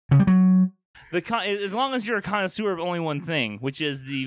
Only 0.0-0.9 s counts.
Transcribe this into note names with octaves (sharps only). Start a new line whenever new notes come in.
C#3
G3
F#3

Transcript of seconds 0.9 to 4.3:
the con- as long as you're a connoisseur of only one thing, which is the